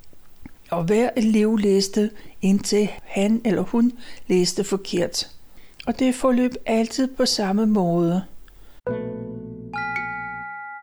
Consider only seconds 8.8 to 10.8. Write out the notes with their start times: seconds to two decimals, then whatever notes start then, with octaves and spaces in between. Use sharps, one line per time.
8.87 A#1 B2 A3 B4
9.74 G#5 F6 B6
9.96 C#7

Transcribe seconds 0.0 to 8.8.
Og hver elev læste, indtil han eller hun læste forkert og det forløb altid på samme måde.